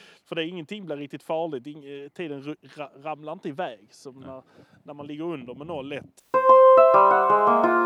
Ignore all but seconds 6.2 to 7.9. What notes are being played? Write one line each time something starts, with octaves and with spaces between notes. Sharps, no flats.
C5
C6
E5
G3
F#5
G#3
A#3
F4